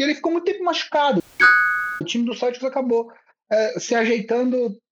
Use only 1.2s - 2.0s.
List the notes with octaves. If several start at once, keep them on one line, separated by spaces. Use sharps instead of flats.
D#6 F#6 G#6 C#7